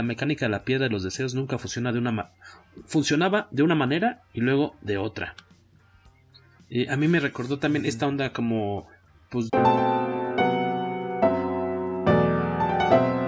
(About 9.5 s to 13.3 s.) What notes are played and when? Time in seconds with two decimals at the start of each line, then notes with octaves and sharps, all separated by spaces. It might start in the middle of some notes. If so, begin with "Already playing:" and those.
9.53 B2 A3 C4 G5
9.65 A5
9.77 G5
10.38 C3 F#3 B3 F#5
11.22 F#2 F#3 C4 E5
12.07 E2 B2 F#3 A3 D5
12.60 A5
12.69 G5
12.80 F#5
12.90 B2 F#3 C4 E5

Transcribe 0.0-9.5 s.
mecánica de la piedra de los deseos nunca funciona de una ma funcionaba de una manera y luego de otra. Eh, a mí me recordó también esta onda como, pues